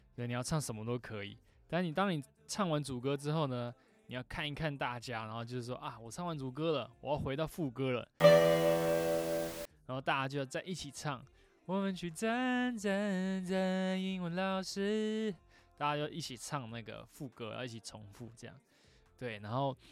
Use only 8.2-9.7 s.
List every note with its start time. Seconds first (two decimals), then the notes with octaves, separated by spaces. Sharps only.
8.21 E2 D5